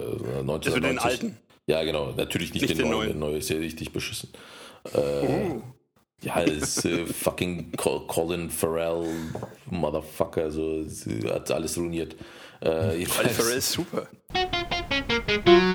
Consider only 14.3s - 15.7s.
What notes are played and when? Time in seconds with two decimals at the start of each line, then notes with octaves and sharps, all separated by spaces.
14.35 F#4
14.53 F4
14.72 F4
14.91 C#4
15.10 A#3
15.29 G#3
15.46 F#3 F4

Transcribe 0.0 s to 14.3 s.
wird 1990. den alten. Ja, genau. Natürlich nicht, Nicht den, den neuen. Der neue ist ja richtig beschissen. Äh, Uh. Ja, ist äh, fucking Col- Colin Farrell, Motherfucker, so äh, hat alles ruiniert. Äh, jedenfalls- Alpha ist super.